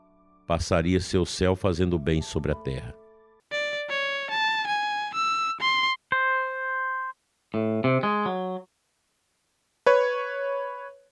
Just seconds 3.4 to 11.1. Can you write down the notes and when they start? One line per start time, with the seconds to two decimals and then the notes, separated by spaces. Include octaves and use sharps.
3.52 D5
3.90 C#5
4.31 A5
4.67 G#5
5.15 E6
5.61 C6
6.12 C5
7.54 A2
7.84 C3
8.03 G#3
8.26 F#3
9.86 B4 C#5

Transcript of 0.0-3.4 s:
passaria seu céu fazendo bem sobre a terra.